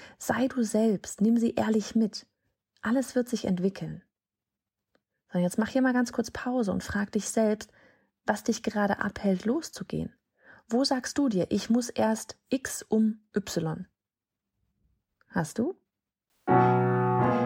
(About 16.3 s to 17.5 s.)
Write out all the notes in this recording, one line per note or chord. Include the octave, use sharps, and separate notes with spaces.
B2 F#3 C#4 F#4
A#2 G#3 B3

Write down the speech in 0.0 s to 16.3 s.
Sei du selbst, nimm sie ehrlich mit. Alles wird sich entwickeln. So, jetzt mach hier mal ganz kurz Pause und frag dich selbst, was dich gerade abhält, loszugehen. Wo sagst du dir, ich muss erst X um Y? Hast du?